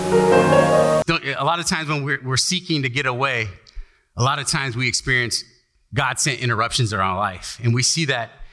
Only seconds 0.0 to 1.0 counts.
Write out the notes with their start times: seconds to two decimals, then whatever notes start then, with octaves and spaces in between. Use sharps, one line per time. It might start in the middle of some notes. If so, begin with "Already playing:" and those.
Already playing: F#2 D#3 F#3 C#4
0.12 A#4
0.32 D#3 A#3 C#4 C5
0.52 C#5
0.72 D#5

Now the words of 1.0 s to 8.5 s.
Don't, a lot of times when we're, we're seeking to get away, a lot of times we experience God sent interruptions in our life. And we see that